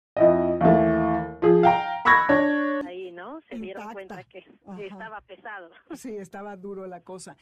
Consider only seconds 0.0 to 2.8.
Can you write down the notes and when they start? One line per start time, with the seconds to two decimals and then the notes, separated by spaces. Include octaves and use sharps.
0.17 F2 E4 D#5
0.61 D#2 E3 A3
1.42 F3 G#4
1.63 F5 G5 A#5
2.05 B5 C#6 E6 F#6 G#6 A#6
2.29 D4 C#5